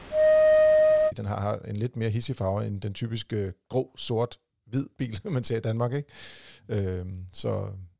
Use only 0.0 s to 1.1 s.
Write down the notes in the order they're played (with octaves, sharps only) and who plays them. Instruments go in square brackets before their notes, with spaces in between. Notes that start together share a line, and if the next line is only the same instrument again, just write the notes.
[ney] D#5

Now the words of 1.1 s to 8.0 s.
Den har, har en lidt mere hissig farve end den typiske øh, grå, sort, hvid bil, man ser i Danmark. Ikke? Øh, så,